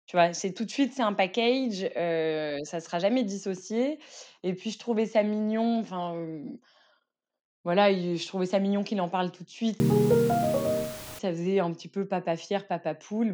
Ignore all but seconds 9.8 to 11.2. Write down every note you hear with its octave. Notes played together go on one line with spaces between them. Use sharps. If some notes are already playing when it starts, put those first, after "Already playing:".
Already playing: C3 D#3 G3 A#3
G#4
A#4
F5
D#5
C#5
D#5